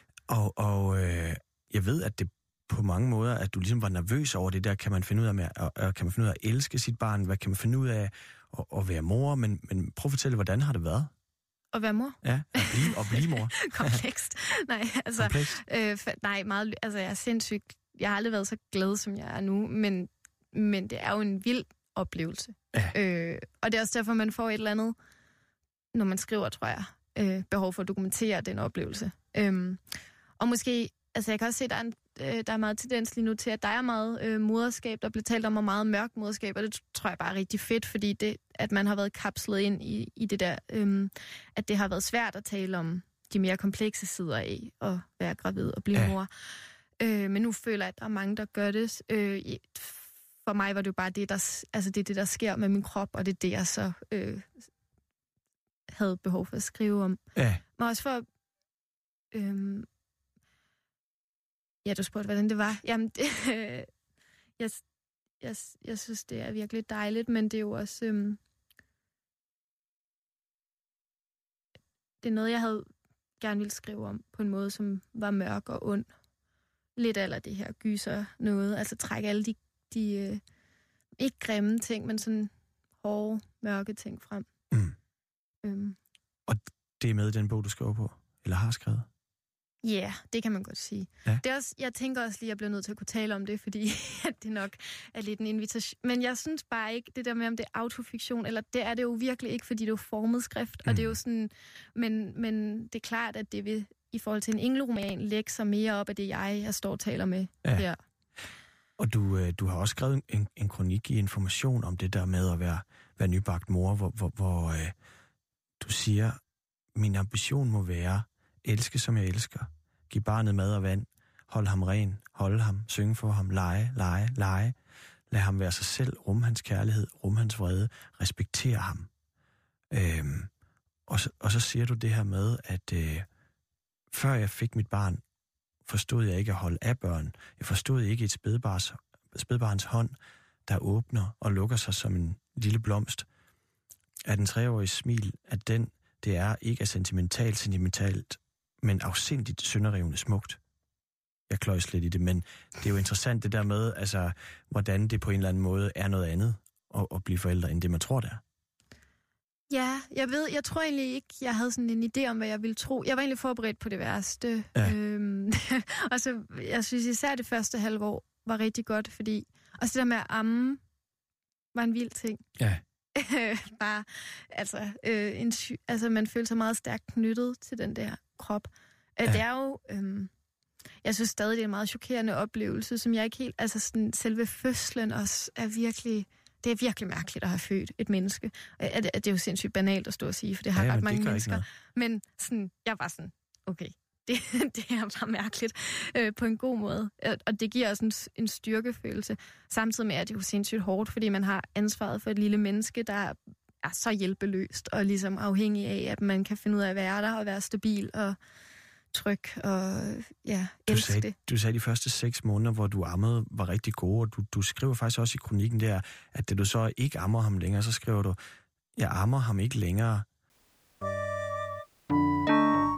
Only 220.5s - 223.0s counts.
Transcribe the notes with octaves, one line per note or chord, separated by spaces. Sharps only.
G2 D5 D#5 D6
F2 D3 B5
A3 D4 D#5 A#5 C#6
G#1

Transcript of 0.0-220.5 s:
Og, og øh, jeg ved, at det på mange måder, at du ligesom var nervøs over det der, kan man finde ud af, med, og, og kan man finde ud af at elske sit barn, hvad kan man finde ud af at, at være mor, men, men prøv at fortælle, hvordan har det været? at være mor, Ja, at blive, at blive mor. komplekst. nej, altså, Komplekst. øh, nej, meget, altså jeg er sindssygt, jeg har aldrig været så glad, som jeg er nu, men, men det er jo en vild oplevelse. Ja. Øh, og det er også derfor, man får et eller andet, når man skriver, tror jeg, øh, behov for at dokumentere den oplevelse. Øhm, og måske, altså jeg kan også se, der er, en, øh, der er meget tendens lige nu til, at der er meget øh, moderskab, der bliver talt om, og meget mørk moderskab, og det tror jeg bare er rigtig fedt, fordi det, at man har været kapslet ind i, i det der, øh, at det har været svært at tale om de mere komplekse sider af at være gravid og blive Ja. mor. Øh, men nu føler jeg, at der er mange, der gør det. Øh, for mig var det jo bare det, der, altså det, er det, der sker med min krop, og det er det, jeg så øh, havde behov for at skrive om. Ja, Men også for... Øhm, ja, du spurgte, hvordan det var. Jamen, det, jeg, jeg, jeg synes, det er virkelig dejligt, men det er jo også... Øhm, det er noget, jeg havde gerne ville skrive om på en måde, som var mørk og ond. Lidt eller det her gyser noget. Altså trække alle de, de øh, ikke grimme ting, men sådan hårde, mørke ting frem. Mm. Øhm, det er med i den bog, du skriver på, eller har skrevet. Ja, yeah, det kan man godt sige. Ja. Det er også, jeg tænker også lige, at jeg bliver nødt til at kunne tale om det, fordi at det nok er lidt en invitation. Men jeg synes bare ikke, det der med, om det er autofiktion, eller det er det jo virkelig ikke, fordi det er jo formet skrift, mm. og det er jo sådan, men, men det er klart, at det vil i forhold til en engleroman lægge sig mere op af det, jeg, jeg står og taler med Ja. ja. her. Og du, øh, du har også skrevet en, en kronik i Information om det der med at være, være nybagt mor, hvor, hvor, hvor øh, du siger, min ambition må være, elske som jeg elsker, give barnet mad og vand, hold ham ren, holde ham, synge for ham, lege, lege, lege, lad ham være sig selv, rum hans kærlighed, rum hans vrede, respektere ham. Øhm, og, så, og så siger du det her med, at øh, før jeg fik mit barn, forstod jeg ikke at holde af børn. Jeg forstod ikke et spædbars, spædbarns hånd, der åbner og lukker sig som en lille blomst. At en treårig smil, at den, det er, ikke er sentimentalt sentimentalt, men afsindigt sønderrivende smukt. Jeg kløjs lidt i det, men det er jo interessant det der med, altså, hvordan det på en eller anden måde er noget andet at, at blive forældre, end det man tror det er. Ja, jeg ved, jeg tror egentlig ikke, jeg havde sådan en idé om, hvad jeg ville tro. Jeg var egentlig forberedt på det værste. Ja. Øhm, og så, jeg synes især det første halve år var rigtig godt, fordi også det der med at amme var en vild ting. Ja. Bare, altså, øh, en sy- altså, man føler sig meget stærkt knyttet til den der krop. Ja. Ja. Det er jo, øhm, jeg synes stadig, det er en meget chokerende oplevelse, som jeg ikke helt, altså sådan, selve fødslen også er virkelig, det er virkelig mærkeligt at have født et menneske. Det, det er jo sindssygt banalt at stå og sige, for det har Ja, ret mange mennesker. Men sådan, jeg var sådan, okay, det, det er bare mærkeligt øh, på en god måde. Og det giver også en, en styrkefølelse. Samtidig med, at det er jo sindssygt hårdt, fordi man har ansvaret for et lille menneske, der er så hjælpeløst og ligesom afhængig af, at man kan finde ud af at være der og være stabil og tryg og ja, Du elske sagde, det. du sagde, de første seks måneder, hvor du ammede, var rigtig gode, og du, du skriver faktisk også i kronikken der, at da du så ikke ammer ham længere, så skriver du, jeg ammer ham ikke længere,